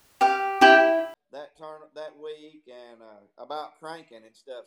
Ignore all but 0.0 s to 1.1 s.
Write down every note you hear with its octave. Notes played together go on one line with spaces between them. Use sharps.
G4 F5
E4 G4 G5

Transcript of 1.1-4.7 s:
that turn that week and uh, about cranking and stuff.